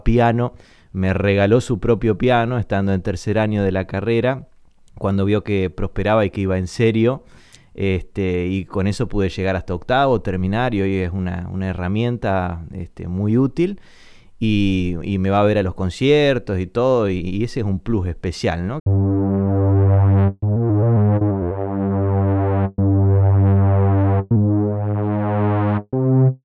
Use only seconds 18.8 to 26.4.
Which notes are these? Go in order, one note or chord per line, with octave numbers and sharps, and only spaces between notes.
G2
G#2
A#2
G#2
A#2
G#2
G#2
G2
F2
G2
G2
A#2
G#2
C3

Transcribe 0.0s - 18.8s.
piano, me regaló su propio piano estando en tercer año de la carrera, cuando vio que prosperaba y que iba en serio. Este, y con eso pude llegar hasta octavo, terminar, y hoy es una, una herramienta este, muy útil. Y, y me va a ver a los conciertos y todo, y, ese es un plus especial, ¿no?